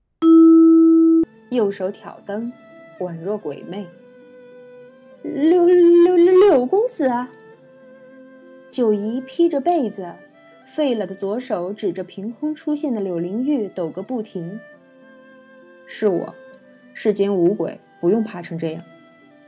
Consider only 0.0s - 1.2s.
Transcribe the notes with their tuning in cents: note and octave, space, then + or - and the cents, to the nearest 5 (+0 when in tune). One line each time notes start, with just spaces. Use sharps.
E4 -15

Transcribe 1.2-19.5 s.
右手挑灯，宛若鬼魅。柳柳柳柳公子啊！九姨披着被子。废了的左手指着凭空出现的柳灵玉，抖个不停。是我，世间无鬼，不用怕成这样。